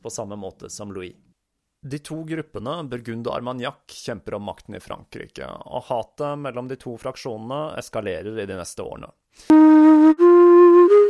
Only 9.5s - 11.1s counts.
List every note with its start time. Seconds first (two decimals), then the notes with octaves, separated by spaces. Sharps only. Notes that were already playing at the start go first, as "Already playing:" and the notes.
Already playing: D#4
10.19 F4
10.89 G#4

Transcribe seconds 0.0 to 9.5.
på samme måte som Louis. De to gruppene, Burgund og Armagnac, kjemper om makten i Frankrike, og hatet mellom de to fraksjonene eskalerer i de neste årene.